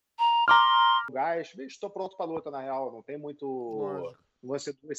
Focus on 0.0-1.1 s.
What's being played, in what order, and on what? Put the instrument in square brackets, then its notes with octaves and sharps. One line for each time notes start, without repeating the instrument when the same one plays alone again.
[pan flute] A#5
[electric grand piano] A#5 D6 F6 [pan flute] C6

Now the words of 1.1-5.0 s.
gás. Estou pronto para luta, na real. Não tem muito. Lógico. Não vão ser duas